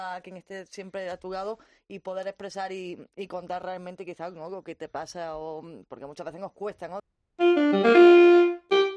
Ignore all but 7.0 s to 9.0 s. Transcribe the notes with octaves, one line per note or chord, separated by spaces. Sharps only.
F4
D4
G3
A#3
F4
G4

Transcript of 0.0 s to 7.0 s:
A quien esté siempre a tu lado y poder expresar y, y contar realmente quizás ¿no? lo que te pasa, o porque muchas veces nos cuesta, ¿no?